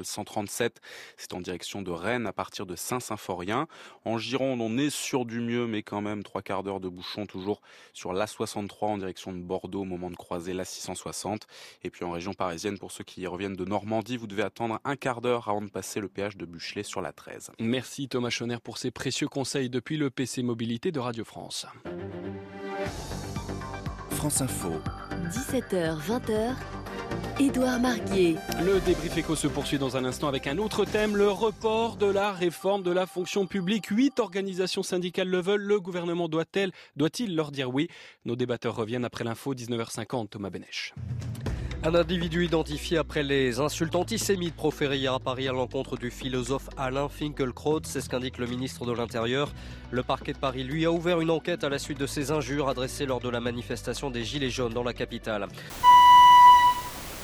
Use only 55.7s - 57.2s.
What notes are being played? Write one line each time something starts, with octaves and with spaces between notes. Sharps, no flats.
B5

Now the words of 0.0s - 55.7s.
137. C'est en direction de Rennes à partir de Saint-Symphorien. En Gironde, on est sur du mieux, mais quand même trois quarts d'heure de bouchon toujours sur l'A63 en direction de Bordeaux au moment de croiser la 660. Et puis en région parisienne, pour ceux qui reviennent de Normandie, vous devez attendre un quart d'heure avant de passer le péage de Buchelet sur la 13. Merci Thomas Schoner pour ces précieux conseils depuis le PC Mobilité de Radio France. France Info. 17h, 20h. Édouard Marguier. Le débrief éco se poursuit dans un instant avec un autre thème, le report de la réforme de la fonction publique. Huit organisations syndicales le veulent. Le gouvernement doit-elle, doit-il leur dire oui? Nos débatteurs reviennent après l'info 19h50. Thomas Benech. Un individu identifié après les insultes antisémites proférées hier à Paris à l'encontre du philosophe Alain Finkielkraut, c'est ce qu'indique le ministre de l'Intérieur. Le parquet de Paris, lui, a ouvert une enquête à la suite de ces injures adressées lors de la manifestation des Gilets jaunes dans la capitale.